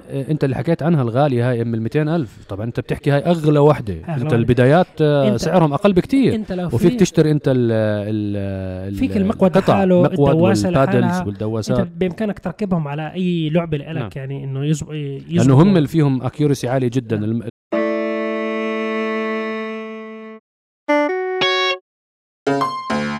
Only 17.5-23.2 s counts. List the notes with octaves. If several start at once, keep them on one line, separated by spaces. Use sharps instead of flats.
A3 E4 D5
D4
F#4
C#5
C#3
C6
D2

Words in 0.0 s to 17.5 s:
آه، أنت اللي حكيت عنها الغالية هاي ام ال 200 ألف. طبعا أنت بتحكي هاي أغلى وحدة. أنت واحدة. البدايات آه، أنت- سعرهم أقل بكتير. أنت لو وفيك في- تشتري أنت ال ال فيك المقود الدواسة لحالها. وال paddles أنت والدواسات. بإمكانك تركبهم على أي لعبة لك نعم. يعني إنه يزبط. لأنه هم اللي فيهم accuracy عالي جدا. الم- ال